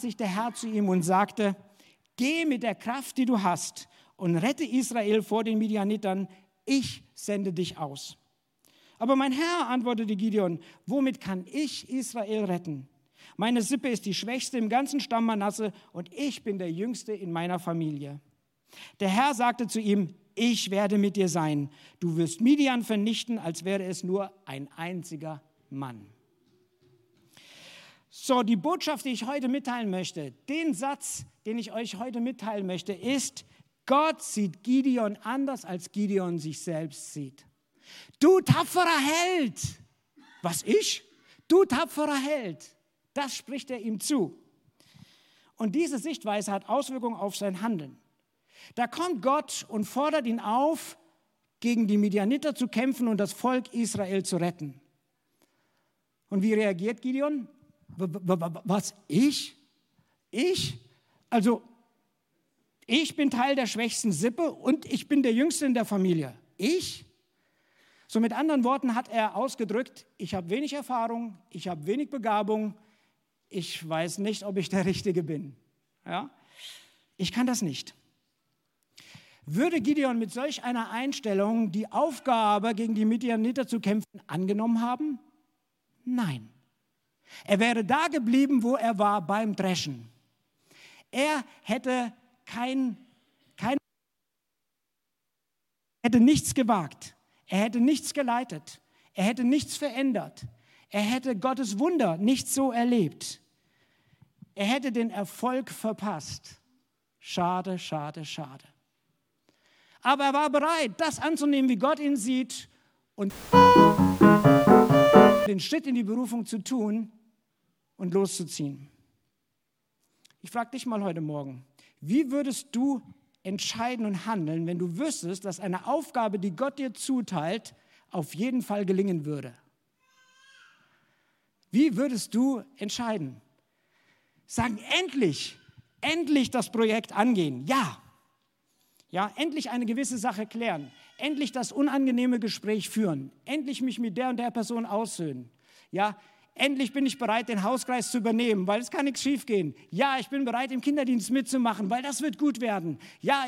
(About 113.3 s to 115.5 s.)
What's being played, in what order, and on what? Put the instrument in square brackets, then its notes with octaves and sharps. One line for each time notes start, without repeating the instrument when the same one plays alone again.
[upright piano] F#2 [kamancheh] B4
[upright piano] E3 G#3
F#2
E3 G#3
[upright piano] C#3 [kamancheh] D5
[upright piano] G#3 B3 F#4 A4
[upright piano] C#3 [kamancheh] D5
[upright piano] G#3 B3 F#4 A4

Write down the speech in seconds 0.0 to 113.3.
sich der Herr zu ihm und sagte, geh mit der Kraft, die du hast, und rette Israel vor den Midianitern. Ich sende dich aus. Aber mein Herr, antwortete Gideon, womit kann ich Israel retten? Meine Sippe ist die schwächste im ganzen Stamm Manasse und ich bin der jüngste in meiner Familie. Der Herr sagte zu ihm, ich werde mit dir sein. Du wirst Midian vernichten, als wäre es nur ein einziger Mann. So, die Botschaft, die ich heute mitteilen möchte, den Satz, den ich euch heute mitteilen möchte, ist, Gott sieht Gideon anders, als Gideon sich selbst sieht. Du tapferer Held! Was ich? Du tapferer Held! Das spricht er ihm zu. Und diese Sichtweise hat Auswirkungen auf sein Handeln. Da kommt Gott und fordert ihn auf, gegen die Midianiter zu kämpfen und das Volk Israel zu retten. Und wie reagiert Gideon? Was? Ich? Ich? Also, ich bin Teil der schwächsten Sippe und ich bin der Jüngste in der Familie. Ich? So mit anderen Worten hat er ausgedrückt, ich habe wenig Erfahrung, ich habe wenig Begabung, ich weiß nicht, ob ich der Richtige bin. Ja? Ich kann das nicht. Würde Gideon mit solch einer Einstellung die Aufgabe, gegen die Midianiter zu kämpfen, angenommen haben? Nein. Er wäre da geblieben, wo er war beim Dreschen. Er hätte kein, kein hätte nichts gewagt. Er hätte nichts geleitet. Er hätte nichts verändert. Er hätte Gottes Wunder nicht so erlebt. Er hätte den Erfolg verpasst. Schade, schade, schade. Aber er war bereit, das anzunehmen, wie Gott ihn sieht und